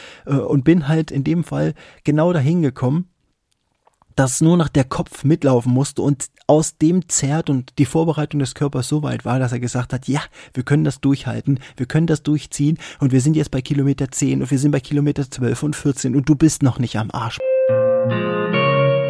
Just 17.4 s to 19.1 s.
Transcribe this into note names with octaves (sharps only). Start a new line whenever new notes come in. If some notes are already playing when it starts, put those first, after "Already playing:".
Already playing: C5
A#2
F3 G#3
C#3 A#4 C#5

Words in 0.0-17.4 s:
äh, und bin halt in dem Fall genau dahin gekommen, dass nur noch der Kopf mitlaufen musste und aus dem zerrt und die Vorbereitung des Körpers so weit war, dass er gesagt hat, ja, wir können das durchhalten, wir können das durchziehen und wir sind jetzt bei Kilometer 10 und wir sind bei Kilometer 12 und 14 und du bist noch nicht am Arsch,